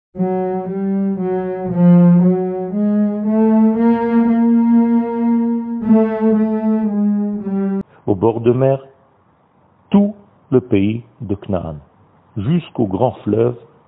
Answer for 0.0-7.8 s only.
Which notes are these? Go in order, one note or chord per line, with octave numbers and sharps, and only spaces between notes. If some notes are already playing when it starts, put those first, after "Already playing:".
F#3
G3
F#3
F3
F#3
G#3
A3
A#3
A#3
A3
A3
G#3
G3